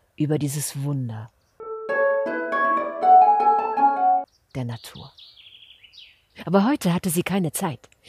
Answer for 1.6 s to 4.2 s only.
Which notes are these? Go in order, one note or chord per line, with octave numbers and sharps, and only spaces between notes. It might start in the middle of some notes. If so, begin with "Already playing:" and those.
Already playing: A4
A4 C#5
E4 B4
C#5
E4
D5
A4 F#5
G#5
A4 G#5
A5
C#4 G#5
F#5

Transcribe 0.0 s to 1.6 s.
über dieses Wunder